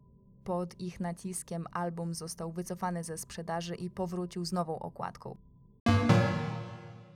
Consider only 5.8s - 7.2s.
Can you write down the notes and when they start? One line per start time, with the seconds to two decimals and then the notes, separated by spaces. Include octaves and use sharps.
5.86 G2 A#3
6.09 A#2 D#3 F#3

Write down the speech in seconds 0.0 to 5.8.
Pod ich naciskiem album został wycofany ze sprzedaży i powrócił z nową okładką.